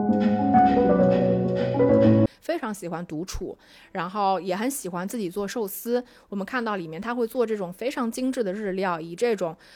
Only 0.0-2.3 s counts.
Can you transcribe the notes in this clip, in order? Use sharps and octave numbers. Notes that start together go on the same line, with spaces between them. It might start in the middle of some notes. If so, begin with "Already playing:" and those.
Already playing: G#3 F#5
G#2
G#2
C#4
C#2 F#5
B3
B4
F#3
D5
B2 C#5
B2
C#5
B3
B2
B2
C#4
B4
A2 C#5
A2